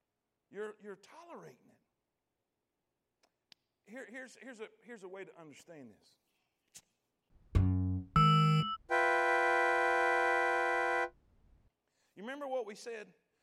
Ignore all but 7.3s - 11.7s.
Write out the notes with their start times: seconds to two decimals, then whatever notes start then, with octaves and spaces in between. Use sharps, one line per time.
7.55 F#2
8.16 D#3 G#3 E6
8.91 F4 B4 E5 G5